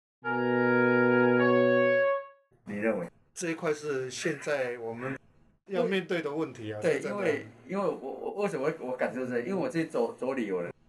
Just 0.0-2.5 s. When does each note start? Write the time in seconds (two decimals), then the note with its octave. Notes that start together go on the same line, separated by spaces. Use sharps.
0.25 B2 A#4 G#5
1.39 C#5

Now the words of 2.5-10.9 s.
你认为？这一块是现在我们要面对的问题啊。对，因为因为我我为什么我感受这？因为我自己走走旅游了，